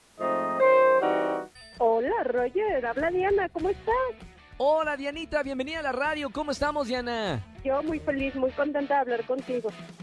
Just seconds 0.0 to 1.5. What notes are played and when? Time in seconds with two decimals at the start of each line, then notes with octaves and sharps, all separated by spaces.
0.19 G#2 F3 A3 C4 D#4 D#5
0.60 F#2 D#3 F#3 C5
1.01 E3 G3 C4 D#4 F#4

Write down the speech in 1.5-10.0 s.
Hola, Roger. Habla Diana. ¿Cómo estás? Hola, Dianita. Bienvenida a la radio. ¿Cómo estamos, Diana? Yo muy feliz, muy contenta de hablar contigo.